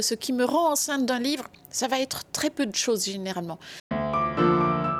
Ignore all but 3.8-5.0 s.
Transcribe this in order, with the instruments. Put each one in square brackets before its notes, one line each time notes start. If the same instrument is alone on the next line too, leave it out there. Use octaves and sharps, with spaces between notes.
[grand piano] D2
D6
D3 F3 A#3 E6
D6
E6